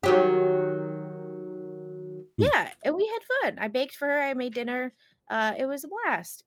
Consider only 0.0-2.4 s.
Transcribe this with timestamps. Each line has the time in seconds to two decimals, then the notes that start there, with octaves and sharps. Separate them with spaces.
0.03 D#3 F#3 G4